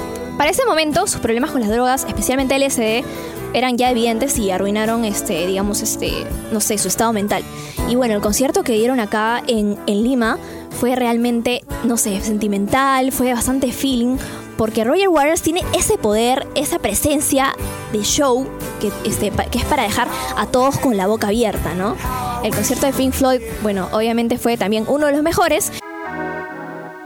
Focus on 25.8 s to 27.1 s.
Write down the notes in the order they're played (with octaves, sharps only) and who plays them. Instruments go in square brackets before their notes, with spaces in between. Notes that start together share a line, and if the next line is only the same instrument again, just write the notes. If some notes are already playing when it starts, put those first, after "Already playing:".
Already playing: [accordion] E4 G#4
E2 D#4 F#4
C3 E3 G#3 C#4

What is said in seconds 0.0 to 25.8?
Para ese momento, sus problemas con las drogas, especialmente LSD, eran ya evidentes y arruinaron, este, digamos, este, no sé, su estado mental. Y bueno, el concierto que dieron acá en, en Lima fue realmente, no sé, sentimental, fue bastante feeling, porque Roger Waters tiene ese poder, esa presencia de show que, este, que es para dejar a todos con la boca abierta, ¿no? El concierto de Pink Floyd, bueno, obviamente fue también uno de los mejores.